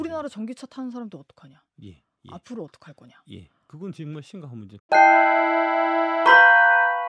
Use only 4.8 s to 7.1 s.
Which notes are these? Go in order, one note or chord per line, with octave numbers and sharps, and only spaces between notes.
E4 D#5 G5 A5 F#6 C7
B4 F5 A#5 C#6 G6 B6 F#7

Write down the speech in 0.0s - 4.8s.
우리나라 전기차 타는 사람도 어떡하냐? 예, 예. 앞으로 어떡할 거냐? 예. 그건 정말 심각한 문제.